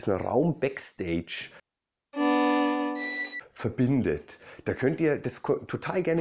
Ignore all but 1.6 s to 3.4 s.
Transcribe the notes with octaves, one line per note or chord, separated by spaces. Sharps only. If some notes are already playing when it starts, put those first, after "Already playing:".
B3 D4
B6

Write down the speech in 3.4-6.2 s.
verbindet, da könnt ihr das total gerne